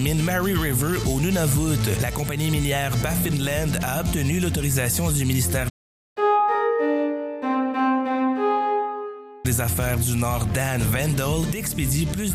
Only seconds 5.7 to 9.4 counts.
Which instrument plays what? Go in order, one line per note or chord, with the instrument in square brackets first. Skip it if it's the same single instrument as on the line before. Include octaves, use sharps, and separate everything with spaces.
[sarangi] G#4
A#4
D4
C4
C4
C4
G#4